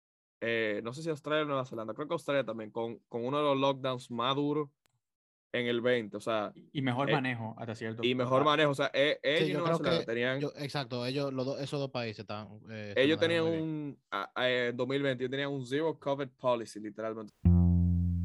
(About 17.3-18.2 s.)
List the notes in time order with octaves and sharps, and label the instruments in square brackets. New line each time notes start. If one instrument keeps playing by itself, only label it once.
[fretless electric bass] F2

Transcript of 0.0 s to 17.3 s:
eh, no sé si Australia o Nueva Zelanda, creo que Australia también, con, con uno de los lockdowns más duros en el 20, o sea, Y mejor eh, manejo hasta cierto y mejor punto. manejo, o sea, eh, ellos y yo creo que tenían, Yo- exacto, ellos, los dos- esos dos países estaban. eh, ellos tenían un, a- a- en 2020, ellos tenían un zero COVID policy, literalmente,